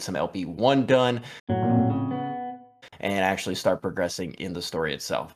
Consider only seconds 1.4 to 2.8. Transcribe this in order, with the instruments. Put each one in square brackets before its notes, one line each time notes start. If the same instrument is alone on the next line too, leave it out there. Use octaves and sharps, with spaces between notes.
[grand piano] A2 [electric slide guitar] F#3
[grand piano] A#2
[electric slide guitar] F2
[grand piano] A2
[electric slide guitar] C#3
B3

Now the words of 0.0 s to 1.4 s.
some LP1 done,